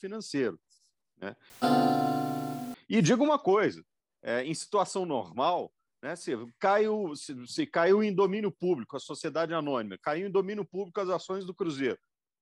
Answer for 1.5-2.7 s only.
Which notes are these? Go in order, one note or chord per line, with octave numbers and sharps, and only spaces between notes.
B2 D3 B3 C4 F4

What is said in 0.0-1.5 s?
financeiro. Né?